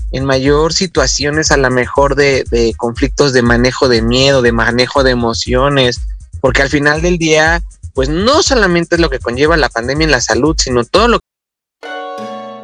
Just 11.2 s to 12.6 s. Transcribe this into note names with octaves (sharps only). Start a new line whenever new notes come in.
D4 A#4 C#5 F#5
B2 A3